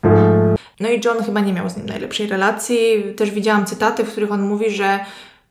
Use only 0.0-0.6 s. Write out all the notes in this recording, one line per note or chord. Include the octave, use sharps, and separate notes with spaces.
G#2 F3 A3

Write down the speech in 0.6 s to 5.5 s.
No i John chyba nie miał z nim najlepszej relacji. Też widziałam cytaty, w których on mówi, że